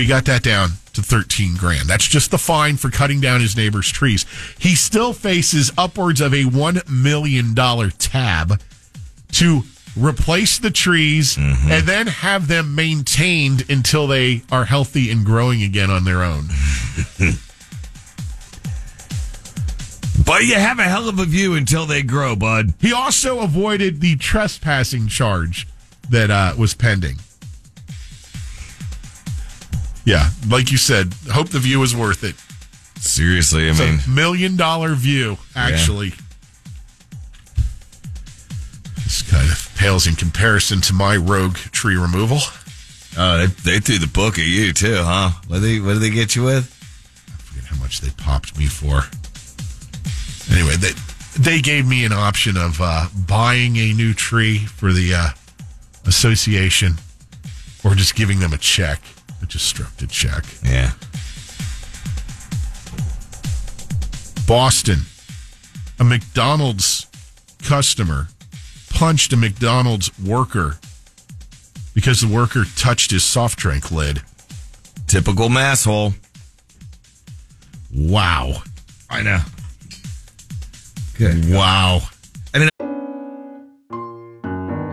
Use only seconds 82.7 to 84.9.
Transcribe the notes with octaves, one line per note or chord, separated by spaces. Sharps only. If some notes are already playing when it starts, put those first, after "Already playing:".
B3 C#4 D4
A#2 C6
F#2 F#6
E2 G2 D#3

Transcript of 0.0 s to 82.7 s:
he got that down to thirteen grand. That's just the fine for cutting down his neighbor's trees. He still faces upwards of a one million dollar tab to replace the trees and then have them maintained until they are healthy and growing again on their own. but you have a hell of a view until they grow bud He also avoided the trespassing charge that uh, was pending. Yeah, like you said, hope the view was worth it. seriously i It's mean a million dollar view, actually. This pales in comparison to my rogue tree removal. Oh, they, they threw the book at you too, huh? What they what did they get you with? I forget how much they popped me for. Anyway, they they gave me an option of uh, buying a new tree for the uh, association, or just giving them a check. I just struck the check. Yeah. Boston, a McDonald's customer punched a McDonald's worker because the worker touched his soft drink lid. Typical masshole. Wow. I know. Good. Wow. I mean,